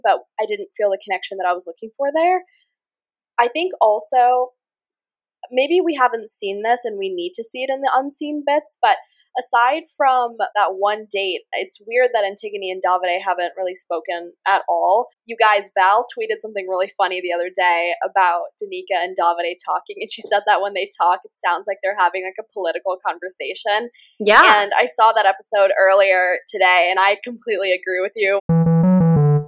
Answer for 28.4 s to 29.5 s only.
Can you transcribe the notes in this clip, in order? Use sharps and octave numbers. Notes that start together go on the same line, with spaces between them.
E3
E3
F#3
E3
D3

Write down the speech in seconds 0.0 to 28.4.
but I didn't feel the connection that I was looking for there. I think also maybe we haven't seen this and we need to see it in the unseen bits, but aside from that one date, it's weird that Antigoni and Davide haven't really spoken at all. You guys, Val tweeted something really funny the other day about Danica and Davide talking, and she said that when they talk, it sounds like they're having like a political conversation. Yeah. And I saw that episode earlier today, and I completely agree with you.